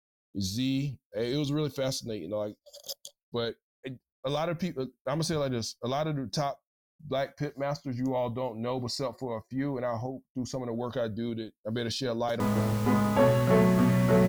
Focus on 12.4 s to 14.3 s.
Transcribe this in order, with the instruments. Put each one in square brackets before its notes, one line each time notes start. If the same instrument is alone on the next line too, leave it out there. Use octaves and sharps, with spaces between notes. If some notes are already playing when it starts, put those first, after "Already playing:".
Already playing: [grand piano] A2 G#3 B3 B4
A2
G#3 B3
B2 A4 C#5
F#3 A3
B2
F#3 A3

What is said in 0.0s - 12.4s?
Z, it was really fascinating. Like but a lot of people, I'm gonna say like this: a lot of the top black pit masters you all don't know, except for a few. And I hope through some of the work I do that I better shed light